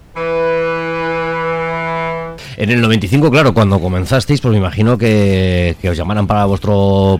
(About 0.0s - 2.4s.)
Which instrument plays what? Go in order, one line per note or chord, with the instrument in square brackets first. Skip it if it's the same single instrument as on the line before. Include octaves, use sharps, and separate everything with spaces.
[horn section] E3 [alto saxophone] B4